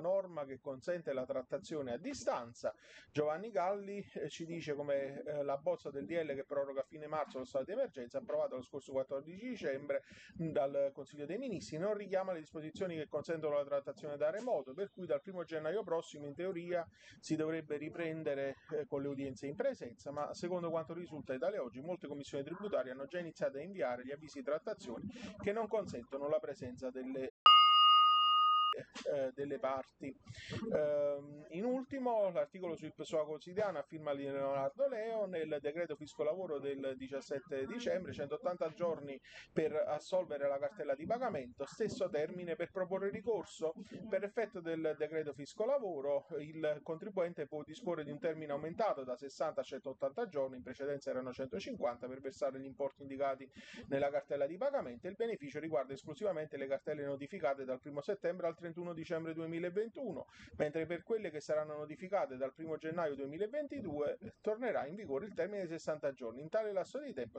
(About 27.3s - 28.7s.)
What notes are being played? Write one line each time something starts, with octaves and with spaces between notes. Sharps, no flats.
D#6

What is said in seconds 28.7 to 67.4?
eh, delle parti. Eh, in ultimo, l'articolo sul PSOA quotidiano affirma Leonardo Leo nel decreto fisco lavoro del 17 dicembre, 180 giorni per assolvere la cartella di pagamento, stesso termine per proporre ricorso. Per effetto del decreto fisco lavoro il contribuente può disporre di un termine aumentato da 60 a 180 giorni, in precedenza erano 150 per versare gli importi indicati nella cartella di pagamento Attualmente il beneficio riguarda esclusivamente le cartelle notificate dal 1 settembre al 31 dicembre 2021, mentre per quelle che saranno notificate dal 1 gennaio 2022 tornerà in vigore il termine di 60 giorni. In tale lasso di tempo